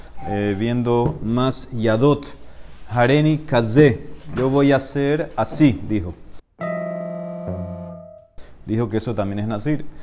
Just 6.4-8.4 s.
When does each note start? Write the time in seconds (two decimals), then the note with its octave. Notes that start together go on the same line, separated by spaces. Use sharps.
6.61 F3 G3 D#5 E5
7.47 F#2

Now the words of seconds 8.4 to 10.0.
Dijo que eso también es Nazir.